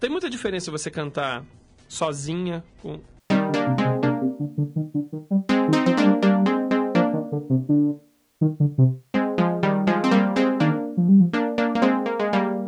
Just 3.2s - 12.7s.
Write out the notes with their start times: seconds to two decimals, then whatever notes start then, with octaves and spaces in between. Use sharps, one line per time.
3.30 C3 D#3 G3
3.48 D3
3.54 A#3 D4
3.67 C3
3.78 G#3 C4
3.85 C3
4.03 C3 A#3 D4
4.21 C3
4.39 D3
4.58 D3
4.76 D#3
4.94 D3
5.12 D#3
5.31 G3
5.49 G#3 C4
5.68 D#3
5.73 C4 D#4
5.86 F3 C4
5.97 G#3 A#3 D4
6.04 G3
6.22 G3 A#3 D4
6.46 G#3 C4
6.71 G#3 C4
6.95 F3 A#3 D4
7.13 D#3
7.32 D3
7.50 C3
7.69 D3
8.41 D#3
8.60 D3
8.78 C3
9.14 G#3 C4
9.38 F3 G#3
9.63 D#3 G3
9.87 F3 G#3
10.04 C4
10.11 G3 A#3
10.36 G#3 C4
10.60 D#3 A#3 D4
10.97 F3
11.09 G3
11.20 F3
11.33 A#3 D4
11.58 A#3 D4
11.75 A#3
11.82 G#3 C4
12.06 A#3
12.19 G#3
12.33 G3 A#3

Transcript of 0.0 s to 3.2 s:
Tem muita diferença você cantar sozinha com,